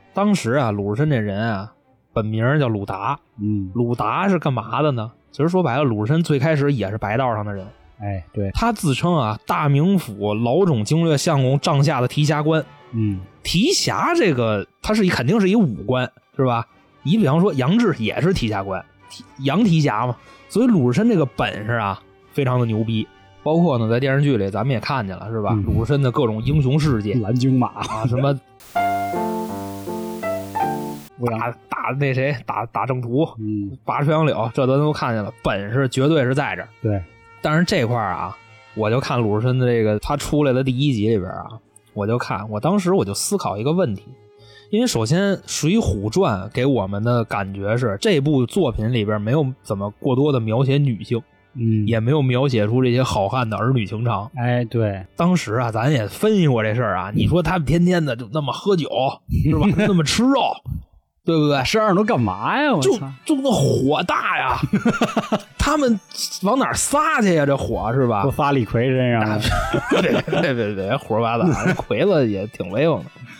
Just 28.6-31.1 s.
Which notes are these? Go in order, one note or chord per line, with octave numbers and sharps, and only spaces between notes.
G2 F5
F3 A3
G2
F3 A3
G2 E5
A5
D3 F3 A3 G5